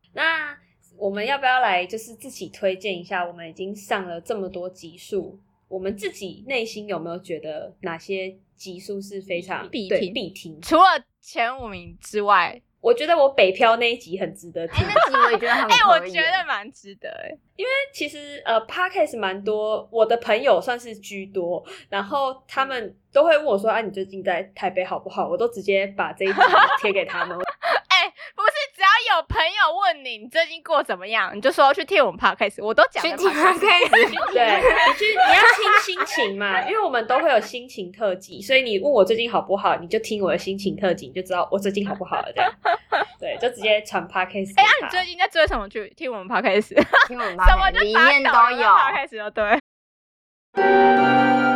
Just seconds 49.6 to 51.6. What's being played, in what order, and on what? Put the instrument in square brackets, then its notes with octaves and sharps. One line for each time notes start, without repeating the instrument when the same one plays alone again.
[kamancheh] B3 G5 [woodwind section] C#4 F#4 A#4 [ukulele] G4
[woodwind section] C3 F6 [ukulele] D4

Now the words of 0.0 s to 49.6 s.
那我们要不要来就是自己推荐一下？我们已经上了这么多集数，我们自己内心有没有觉得哪些集数是非常对必听必听？除了前五名之外，我觉得我北漂那一集很值得哎、听。那集我也觉得很 哎、我觉得蛮值得哎、其实呃，podcast 蛮多，我的朋友算是居多，然后他们都会问我说：“啊，你最近在台北好不好？”我都直接把这一集 贴给他们。哎、不是，只要有朋友问你你最近过怎么样，你就说去听我们 podcast，我都讲了去听 podcast 开始，对，你去你要听心情嘛，因为我们都会有心情特辑，所以你问我最近好不好，你就听我的心情特辑，你就知道我最近好不好了。这样，对，就直接传 podcast 给哎、他。那你最近在追什么剧？听我们 podcast，听我们什么 podcast 里面都有。podcast 就对。